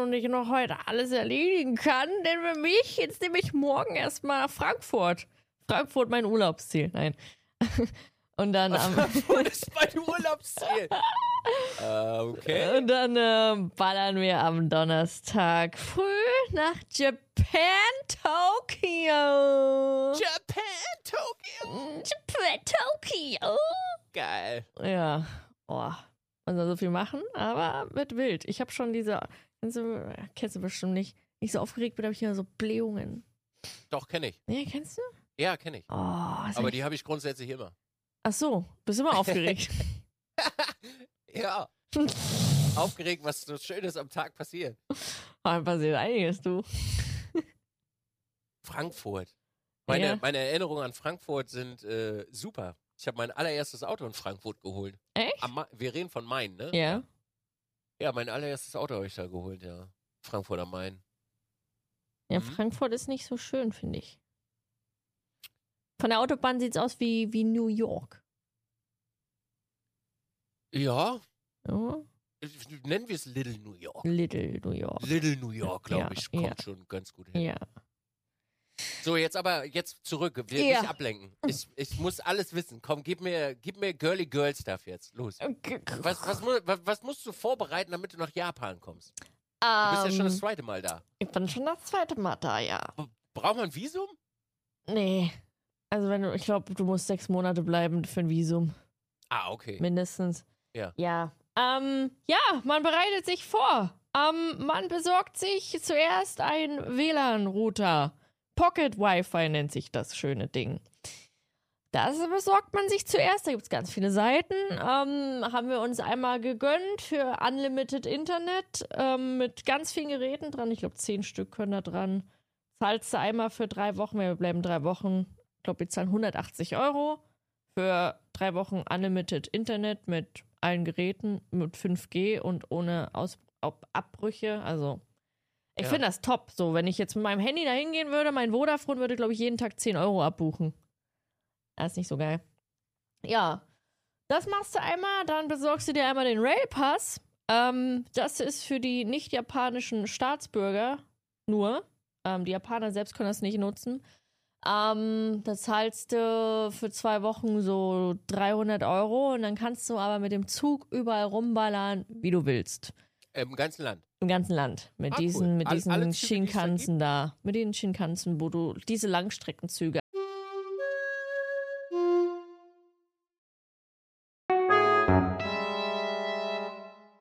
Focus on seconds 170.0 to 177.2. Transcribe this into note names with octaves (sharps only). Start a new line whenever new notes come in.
G4
C#5
F4
F#4
A2 G#4
F#2
G3 G#3 E5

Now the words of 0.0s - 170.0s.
und ich noch heute alles erledigen kann. Denn für mich jetzt nehme ich morgen erstmal nach Frankfurt. Frankfurt mein Urlaubsziel. Nein. Und dann am, das ist mein Urlaubsziel. äh, okay. und dann ähm, ballern wir am Donnerstag früh nach Japan, Tokio. Japan, Tokio. Japan, Tokio. Geil. Ja, oh, man soll so viel machen, aber wird wild. Ich habe schon diese, kennst du, bestimmt nicht, nicht so aufgeregt bin, habe ich immer so Blähungen. Doch, kenne ich. Nee, kennst du? Ja, kenne ich. Oh, Aber die habe ich grundsätzlich immer. Ach so, bist immer aufgeregt. Ja. Aufgeregt, was so Schönes am Tag passiert. Da passiert einiges, du. Frankfurt. Meine, Ja. meine Erinnerungen an Frankfurt sind äh, super. Ich habe mein allererstes Auto in Frankfurt geholt. Echt? Am wir reden von Main, ne? Ja. Ja, mein allererstes Auto habe ich da geholt, ja. Frankfurt am Main. Ja, Mhm. Frankfurt ist nicht so schön, finde ich. Von der Autobahn sieht's aus wie, wie New York. Ja, Ja? nennen wir es Little New York. Little New York. Little New York, glaube Ja, ich, kommt ja. schon ganz gut hin. Ja. So, jetzt aber, jetzt zurück, wir Ja. nicht ablenken. Ich, ich muss alles wissen. Komm, gib mir, gib mir Girly Girl Stuff jetzt. Los. Was, was, mu- was, was musst du vorbereiten, damit du nach Japan kommst? Du bist ja schon das Ähm, zweite Mal da. ich bin schon das zweite Mal da, ja. Braucht man ein Visum? Nee. Also wenn du, ich glaube, du musst sechs Monate bleiben für ein Visum. Ah, okay. Mindestens. Ja. Ja. Ähm, ja, man bereitet sich vor. Ähm, man besorgt sich zuerst ein WLAN-Router. Pocket Wi-Fi nennt sich das schöne Ding. Das besorgt man sich zuerst. Da gibt's ganz viele Seiten. Ähm, haben wir uns einmal gegönnt für Unlimited Internet ähm, mit ganz vielen Geräten dran. Ich glaube, zehn Stück können da dran. Zahlst du einmal für drei Wochen. Wir bleiben drei Wochen. Ich glaube, wir zahlen 180 Euro für drei Wochen Unlimited Internet mit allen Geräten, mit 5G und ohne Aus Ab Abbrüche. Also, ich Ja. finde das top. So, wenn ich jetzt mit meinem Handy da hingehen würde, mein Vodafone würde, glaube ich, jeden Tag 10 Euro abbuchen. Das ist nicht so geil. Ja, das machst du einmal, dann besorgst du dir einmal den Railpass. Ähm, das ist für die nicht japanischen Staatsbürger nur. Ähm, die Japaner selbst können das nicht nutzen. Ähm, das zahlst du für zwei Wochen so 300 Euro und dann kannst du aber mit dem Zug überall rumballern, wie du willst. Im ganzen Land. Im ganzen Land. Mit Ah, diesen, cool. mit diesen alle Züge, die es da Shinkansen da. Mit den Shinkansen, wo du diese Langstreckenzüge.